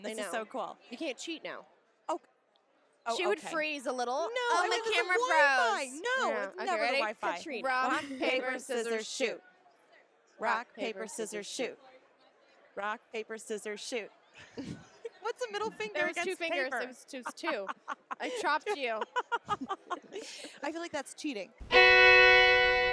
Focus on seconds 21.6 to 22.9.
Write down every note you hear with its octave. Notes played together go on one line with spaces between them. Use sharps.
F#4 B4